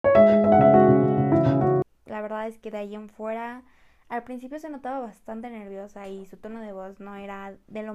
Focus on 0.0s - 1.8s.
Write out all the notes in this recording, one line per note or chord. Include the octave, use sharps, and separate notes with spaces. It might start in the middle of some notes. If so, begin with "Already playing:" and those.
C#5
G#3 E5
G#3
G#3 E5
F#5
C#3 E5
G#3 F#4
C#3
C#3
C#3
E3 E4
C#3
C#3 F#4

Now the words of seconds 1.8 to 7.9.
la verdad es que de ahí en fuera, al principio se notaba bastante nerviosa y su tono de voz no era de lo